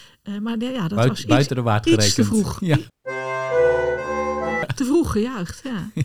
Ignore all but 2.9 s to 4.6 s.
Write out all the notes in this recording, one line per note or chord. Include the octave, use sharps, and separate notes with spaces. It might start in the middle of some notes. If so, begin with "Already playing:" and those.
C3 C5
D2 B4
D2 C5
E3 E5